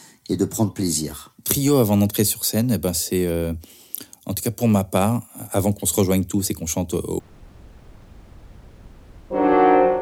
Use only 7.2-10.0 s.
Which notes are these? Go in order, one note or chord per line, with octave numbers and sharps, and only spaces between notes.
D#3 F3 F#3 D4 C5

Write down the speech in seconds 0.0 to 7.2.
et de prendre plaisir. Trio avant d'entrer sur scène, eh ben c'est, en tout cas pour ma part, avant qu'on se rejoigne tous et qu'on chante au